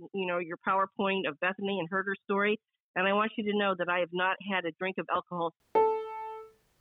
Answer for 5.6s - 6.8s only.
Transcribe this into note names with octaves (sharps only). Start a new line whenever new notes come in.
A4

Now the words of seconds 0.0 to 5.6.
you know, your PowerPoint of Bethany and heard her story. And I want you to know that I have not had a drink of alcohol